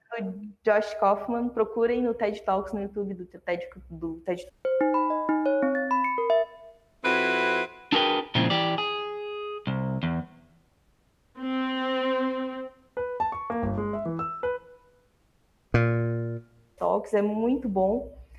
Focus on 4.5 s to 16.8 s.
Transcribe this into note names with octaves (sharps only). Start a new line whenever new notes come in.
C5
D#4
B5
D#5
D#4
C#5
C4
A6
B5
C#7
A#4
E5
F2 C4 E4 F#4 B4
D4 F#4 G#4 A#4 B4 G5
A#2 C#3 F3 G#3 C4 E4
E3 G4 D5
G#4
C2
E2
C4
B4
A5
C#6
A#3
G1
G#3
E5
E3
E6
B4
A#2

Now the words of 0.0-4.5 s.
20 horas do Josh Kaufman, procurem no TED Talks no YouTube do TED, do TED